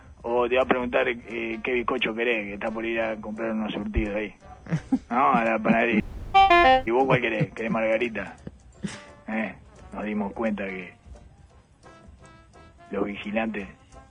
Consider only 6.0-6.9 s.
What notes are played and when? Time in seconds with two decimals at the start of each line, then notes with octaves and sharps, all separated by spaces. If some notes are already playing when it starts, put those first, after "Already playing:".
6.35 G4
6.50 F4
6.64 C4